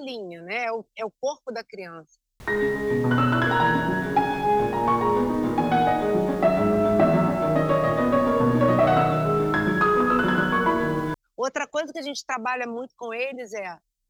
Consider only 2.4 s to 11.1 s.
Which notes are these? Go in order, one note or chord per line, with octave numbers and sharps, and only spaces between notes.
G#3 A#6
C#3
G#3
B2
B2
F#6
C#4 E6
E4 F#6
G#6
A#3 A#5
E3 A#5
F#2
F#3
C#3
C#3 G#5
C#3
G#3
A#2
A#2 A#5
A#2 C#6
G#3 A#5
B3
D#4
A#2
E2 G#5
A#3 F#5
D#4 D#5
G#3
F#3
C#4
F#3 E5
G#2
G#2
G#2
E2 E5
F#3
C#4
D#3
C#4 D#5
C#4 C#5
A#2 D#5
B3 D#5
F#2 C#5
A#3
B2
D#4
C#5
F#3 D#5
E5
D#3 F#5
C#4 E6
D#3
G#3
D#4
G#2 G#6
F#3
G#3 D#6
B3 D#6
B3 E6
F#6
F#3 G#6
F#3 F#6
A#3 C#6
E4 B5
D#3
D#3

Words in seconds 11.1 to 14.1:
Outra coisa que a gente trabalha muito com eles é